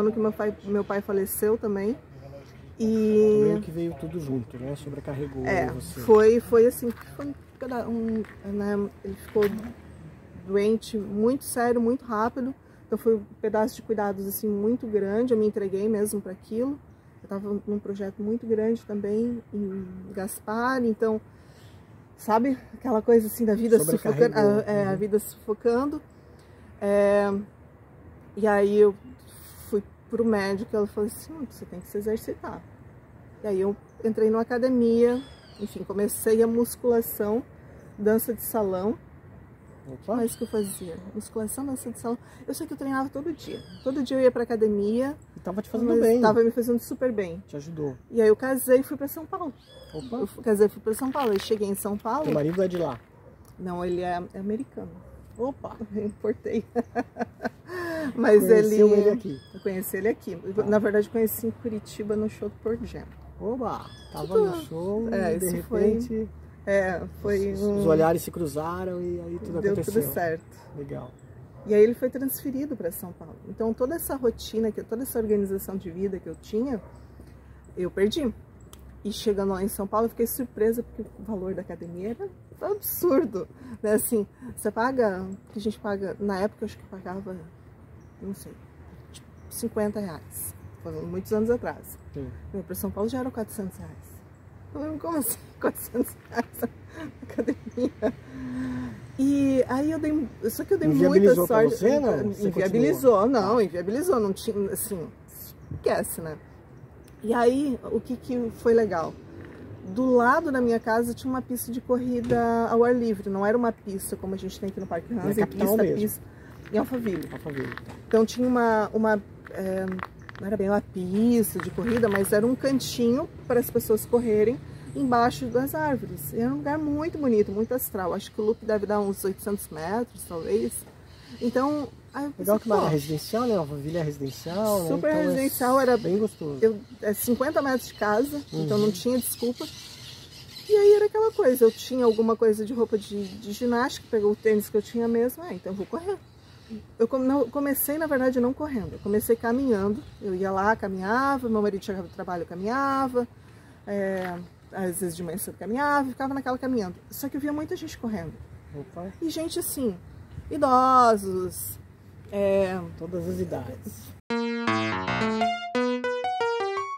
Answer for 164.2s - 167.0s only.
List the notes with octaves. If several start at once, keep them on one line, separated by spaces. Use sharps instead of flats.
A#3
A2
F#2
B1
A3
F5
B3
B4
F#5
A#4
G4
C#6